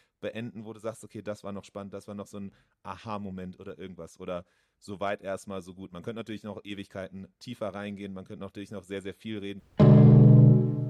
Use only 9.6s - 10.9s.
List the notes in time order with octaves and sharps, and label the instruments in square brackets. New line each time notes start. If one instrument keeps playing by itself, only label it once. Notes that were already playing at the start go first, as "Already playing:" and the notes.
[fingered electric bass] B2 D3 G#3